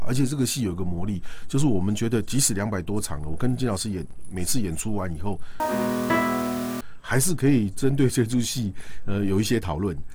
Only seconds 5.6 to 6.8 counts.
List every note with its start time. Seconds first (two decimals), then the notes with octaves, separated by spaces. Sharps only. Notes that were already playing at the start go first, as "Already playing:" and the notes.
Already playing: E2 D#4
5.69 B2 G#3
6.10 E2 E4